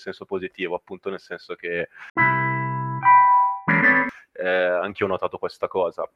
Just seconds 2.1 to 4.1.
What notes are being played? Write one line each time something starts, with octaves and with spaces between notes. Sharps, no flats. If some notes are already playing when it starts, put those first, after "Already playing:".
C2 G#2 E4
G5 B5
E3 F#3 G#3 A#3 C#4 D4
B3 C4 A4 B4 C#5 D5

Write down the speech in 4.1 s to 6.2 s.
eh, anche io ho notato questa cosa.